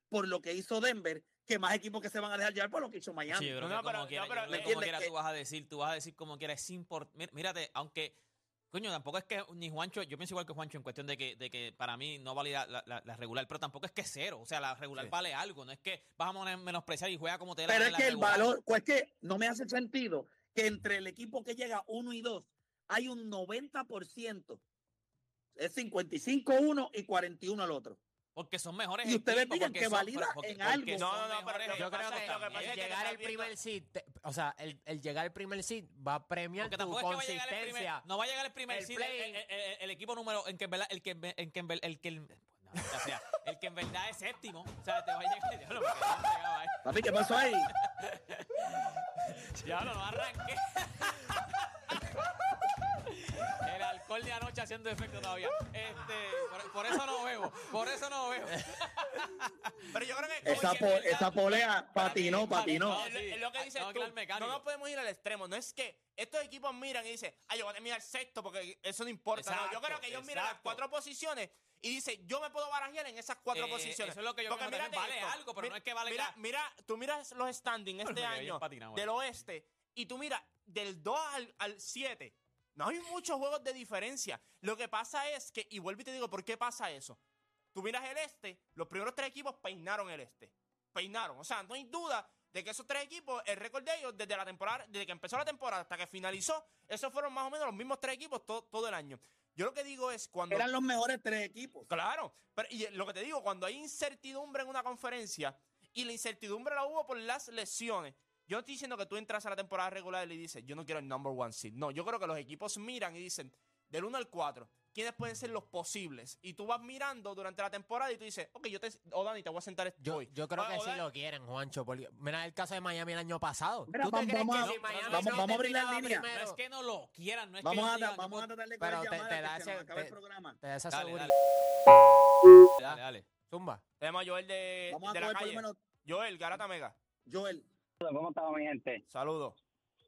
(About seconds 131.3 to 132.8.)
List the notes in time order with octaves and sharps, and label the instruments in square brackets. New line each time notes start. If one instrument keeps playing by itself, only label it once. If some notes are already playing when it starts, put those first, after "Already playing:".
Already playing: [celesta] C#5 F5
C#5 G#5 B5
[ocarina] F#4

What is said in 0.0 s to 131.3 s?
por lo que hizo Denver que más equipos que se van a dejar llevar por lo que hizo Miami. Sí, pero no, como quiera, como quiera tú vas a decir, tú vas a decir como quiera, es importante. Mírate, aunque, coño, tampoco es que ni Juancho, yo pienso igual que Juancho en cuestión de que, de que para mí no valida la, la, regular, pero tampoco es que es cero. O sea, la regular vale algo, no es que vas a menospreciar y juega como te Pero es que el valor, pues que no me hace sentido que entre el equipo que llega uno y dos hay un 90%. Es 55 y 41 el otro. Porque son mejores Y ustedes digan que valida en algo. No, no, no, pero yo creo que, el llegar al primer seed, o sea, el, el, llegar al primer seed va a premiar tu consistencia. no va a llegar el primer seed el, equipo número en que el que en que el que o sea, el que en verdad es séptimo, o sea, te va a llegar. Papi, ¿qué pasó ahí? Diablo, no arranqué. El alcohol de anoche haciendo efecto todavía. Este, por, eso no bebo. Por eso no bebo. Pero yo creo que. Esa, esa polea patinó, patinó. Es lo que dices tú. No nos podemos ir al extremo. No es que estos equipos miran y dicen, ay, yo voy a terminar sexto porque eso no importa. yo creo que ellos miran las cuatro posiciones y dicen, yo me puedo barajear en esas cuatro eh, posiciones. Eso es lo que yo porque mira vale algo, pero no es que vale mira, mira, tú miras los standings este año del oeste y tú miras del 2 al 7 no hay muchos juegos de diferencia. Lo que pasa es que, y vuelvo y te digo, ¿por qué pasa eso? Tú miras el este, los primeros tres equipos peinaron el este. Peinaron. O sea, no hay duda de que esos tres equipos, el récord de ellos, desde la temporada, desde que empezó la temporada hasta que finalizó, esos fueron más o menos los mismos tres equipos todo, el año. Yo lo que digo es cuando. Eran los mejores tres equipos. Claro. Pero, y lo que te digo, cuando hay incertidumbre en una conferencia, y la incertidumbre la hubo por las lesiones, yo no estoy diciendo que tú entras a la temporada regular y dices, yo no quiero el number one seed. No, yo creo que los equipos miran y dicen, del 1 al 4, ¿quiénes pueden ser los posibles? Y tú vas mirando durante la temporada y tú dices, ok, yo te, o Dani, te voy a sentar yo, hoy. Yo creo que sí lo quieren, Juancho. Porque, mira el caso de Miami el año pasado. Mira, vamos, vamos, que Miami vamos, vamos a abrir la línea. No es que no lo quieran, no es vamos que a, vamos a tratarle con Pero te, te, da ese, te, el programa. te da esa dale, seguridad.